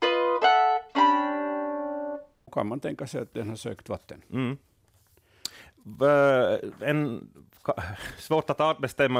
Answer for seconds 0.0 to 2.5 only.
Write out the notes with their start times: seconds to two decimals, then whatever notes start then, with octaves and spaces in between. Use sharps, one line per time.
0.02 F4 B4 D#5
0.42 A4 E5 F#5
0.95 C#4 D4 G4 B5